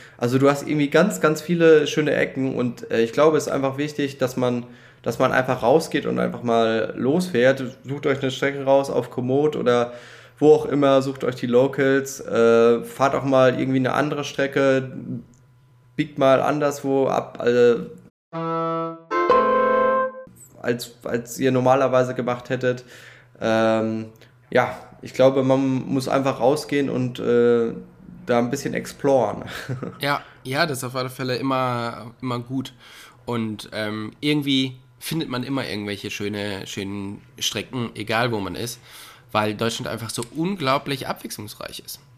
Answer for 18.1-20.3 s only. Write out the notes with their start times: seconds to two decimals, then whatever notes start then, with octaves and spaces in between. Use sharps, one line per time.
18.33 E3
19.11 D#4 F4 A4 C5
19.30 C3 G#3 A3 B4 C5 C6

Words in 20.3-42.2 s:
als, als ihr normalerweise gemacht hättet. Ähm, ja, ich glaube, man muss einfach rausgehen und äh, da ein bisschen exploren. ja, ja, das ist auf alle Fälle immer, immer gut. Und ähm, irgendwie findet man immer irgendwelche schöne, schönen Strecken, egal wo man ist, weil Deutschland einfach so unglaublich abwechslungsreich ist.